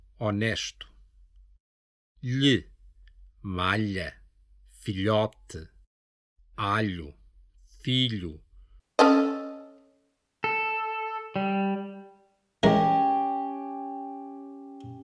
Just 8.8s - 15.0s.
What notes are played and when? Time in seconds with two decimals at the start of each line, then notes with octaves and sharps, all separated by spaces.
8.99 C#4 A4 D#5
10.44 A4
11.36 G3
12.63 E3 G#3 C#4 G4 A#4